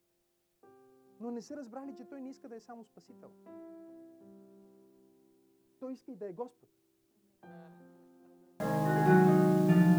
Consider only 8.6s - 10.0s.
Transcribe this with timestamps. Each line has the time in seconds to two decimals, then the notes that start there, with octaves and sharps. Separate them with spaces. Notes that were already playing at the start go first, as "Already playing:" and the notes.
Already playing: C2 C3 D#3 G#3 G#4
8.85 F#4
8.96 G#4
9.05 F#3 F#4
9.27 D#4
9.68 F3 F4